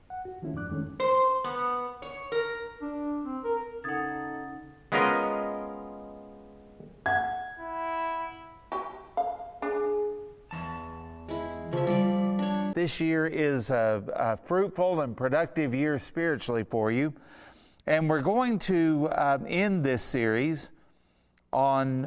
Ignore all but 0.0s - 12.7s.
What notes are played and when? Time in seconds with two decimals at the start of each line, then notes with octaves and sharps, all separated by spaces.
0.10 F#5
0.25 F#4
0.42 D#3 F3 A3 C#4 E4
0.54 F2 G#2 D4 D6 F#6
0.70 D#3 G#3 A3 C#4
1.00 C5
1.44 B3
2.02 C#5
2.32 A#4
2.81 D4
3.24 C4
3.44 A#4
3.84 C#3 D#4 A4 F#5 D#6 G#6 A6
4.92 G#3 B3 C#4 F4 A#4 D#5
7.06 F#5 G#6
7.59 E4
8.72 F#4 G4
9.17 F5
9.62 D4 G#4
10.51 E2 A5
11.28 G#3 E4
11.73 C#3 F3 E5
11.87 F3 G3 D5
12.39 D4 C#5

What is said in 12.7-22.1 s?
this year is a, a fruitful and productive year spiritually for you. And we're going to um, end this series on,